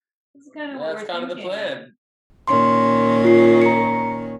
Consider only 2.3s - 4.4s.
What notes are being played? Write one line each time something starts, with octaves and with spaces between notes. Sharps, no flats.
A#2 D#3 C#4 C6
F4 C7
A#5 C#7